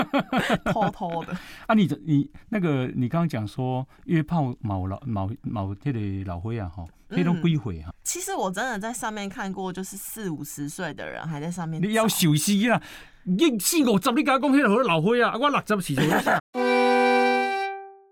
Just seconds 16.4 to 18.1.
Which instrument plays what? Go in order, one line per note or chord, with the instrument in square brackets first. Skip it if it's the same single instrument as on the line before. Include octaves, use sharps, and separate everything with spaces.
[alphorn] B3 [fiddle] G4 G5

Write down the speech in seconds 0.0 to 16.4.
偷偷的。啊你，你那个你刚刚讲说约炮某老某某这个老灰啊哈，那种归回哈，其实我真的在上面看过，就是四五十岁的人还在上面，你要休息啊。你四五十，你甲我讲那个老灰啊，我六十。